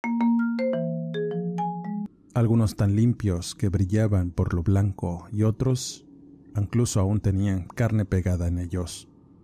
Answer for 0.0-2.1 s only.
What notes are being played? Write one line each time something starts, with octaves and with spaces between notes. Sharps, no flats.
A#3
A#3
F6
C5
E3
G#4
F3
G#5
G#3